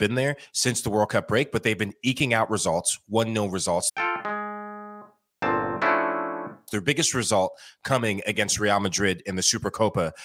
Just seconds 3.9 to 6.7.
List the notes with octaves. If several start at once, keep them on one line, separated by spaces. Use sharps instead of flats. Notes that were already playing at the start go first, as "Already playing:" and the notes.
F4 A4 G5
G#3
G1 A#2 C4 A5
F3 A3 C#4 D4 E4 F#4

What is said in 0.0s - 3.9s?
been there since the World Cup break, but they've been eking out results, 1 0 results.